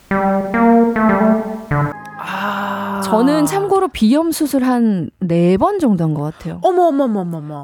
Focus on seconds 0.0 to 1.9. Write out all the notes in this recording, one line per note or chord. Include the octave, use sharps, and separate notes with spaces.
G3
A#3
A3
G3
A3
D3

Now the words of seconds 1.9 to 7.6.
아 저는 참고로 비염 수술 한 네 번 정도 한 것 같아요. 어머 어머 어머 어머, 어머.